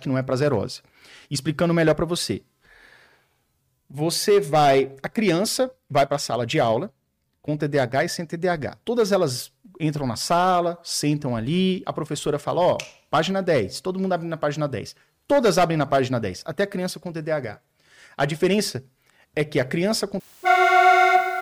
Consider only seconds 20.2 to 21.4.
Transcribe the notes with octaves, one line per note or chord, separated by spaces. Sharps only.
F#4 F5 F#5